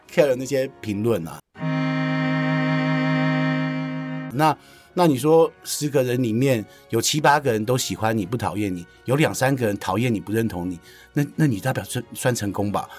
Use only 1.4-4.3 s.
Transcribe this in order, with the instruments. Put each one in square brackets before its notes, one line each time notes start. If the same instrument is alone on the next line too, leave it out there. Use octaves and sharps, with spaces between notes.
[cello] D#3 C4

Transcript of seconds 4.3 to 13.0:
那那你说，十个人里面有七八个人都喜欢你，不讨厌你；有两三个人讨厌你，不认同你。那那你代表算算成功吧？